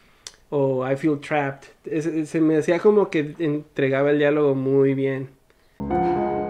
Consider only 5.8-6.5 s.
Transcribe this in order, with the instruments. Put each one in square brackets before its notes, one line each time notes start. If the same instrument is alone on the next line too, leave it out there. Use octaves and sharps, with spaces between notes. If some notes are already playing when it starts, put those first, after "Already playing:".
Already playing: [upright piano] C#2
F3 F#5
G#3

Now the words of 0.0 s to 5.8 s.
O I feel trapped. Es- se me hacía como que entregaba el diálogo muy bien.